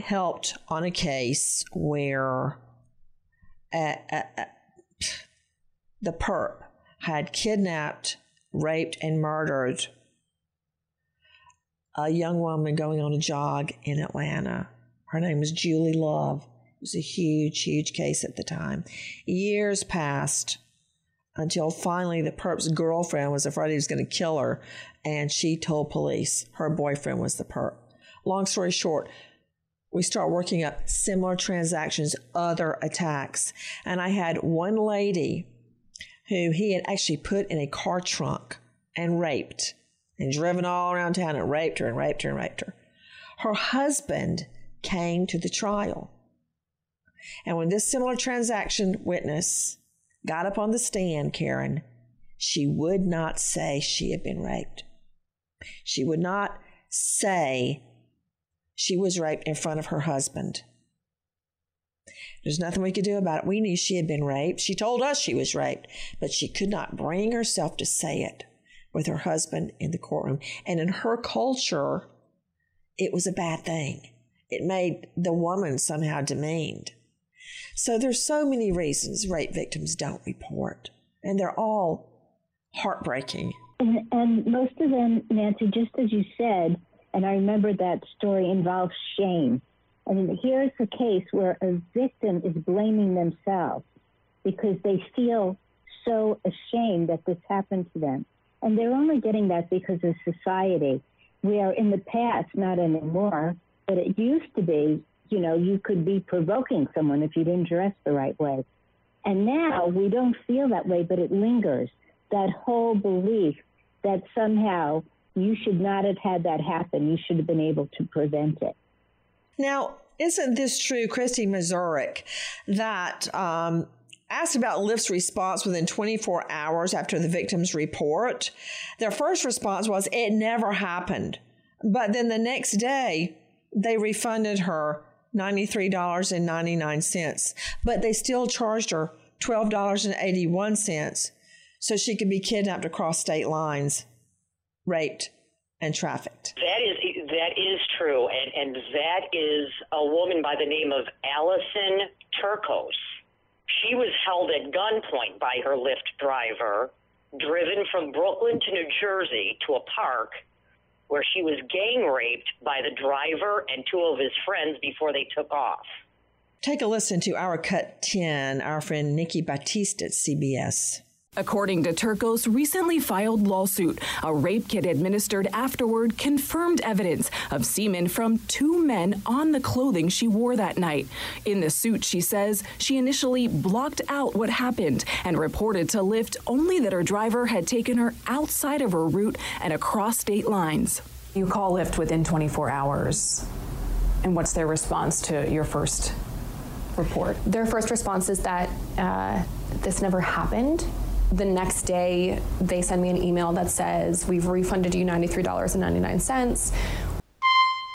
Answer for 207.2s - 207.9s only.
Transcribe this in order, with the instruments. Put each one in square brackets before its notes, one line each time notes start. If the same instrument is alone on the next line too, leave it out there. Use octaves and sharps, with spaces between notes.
[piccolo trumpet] C6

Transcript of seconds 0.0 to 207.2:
helped on a case where uh, uh, uh, the perp had kidnapped, raped, and murdered a young woman going on a jog in Atlanta. Her name was Julie Love. It was a huge, huge case at the time. Years passed until finally the perp's girlfriend was afraid he was going to kill her, and she told police her boyfriend was the perp. Long story short, we start working up similar transactions, other attacks. And I had one lady who he had actually put in a car trunk and raped and driven all around town and raped her and raped her and raped her. Her husband came to the trial and when this similar transaction witness got up on the stand, Karen, she would not say she had been raped. She would not say she was raped in front of her husband. There's nothing we could do about it. We knew she had been raped. She told us she was raped, but she could not bring herself to say it with her husband in the courtroom. And in her culture, it was a bad thing. It made the woman somehow demeaned. So there's so many reasons rape victims don't report, and they're all heartbreaking. And, and most of them, Nancy, just as you said, and I remember that story involves shame. And here's a case where a victim is blaming themselves because they feel so ashamed that this happened to them. And they're only getting that because of society, We are in the past, not anymore, but it used to be you know, you could be provoking someone if you didn't dress the right way. And now we don't feel that way, but it lingers. That whole belief that somehow you should not have had that happen. You should have been able to prevent it. Now, isn't this true, Christy Mazurek, that um, asked about Lyft's response within 24 hours after the victim's report? Their first response was, it never happened. But then the next day, they refunded her $93.99, but they still charged her $12.81 so she could be kidnapped across state lines, raped, and trafficked. That is that is true, and and that is a woman by the name of Allison Turkos. She was held at gunpoint by her Lyft driver, driven from Brooklyn to New Jersey to a park where she was gang raped by the driver and two of his friends before they took off. Take a listen to our cut 10, our friend Nikki Battiste at CBS. According to Turkos' recently filed lawsuit, a rape kit administered afterward confirmed evidence of semen from two men on the clothing she wore that night. In the suit, she says she initially blocked out what happened and reported to Lyft only that her driver had taken her outside of her route and across state lines. You call Lyft within 24 hours, and what's their response to your first report? Their first response is that uh, this never happened the next day they send me an email that says we've refunded you $93.99